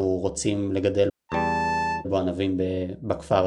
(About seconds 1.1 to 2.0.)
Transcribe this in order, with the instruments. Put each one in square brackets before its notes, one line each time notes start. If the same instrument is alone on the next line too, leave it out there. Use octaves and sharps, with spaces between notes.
[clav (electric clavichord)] E2 G3 [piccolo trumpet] A5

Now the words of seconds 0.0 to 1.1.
רוצים לגדל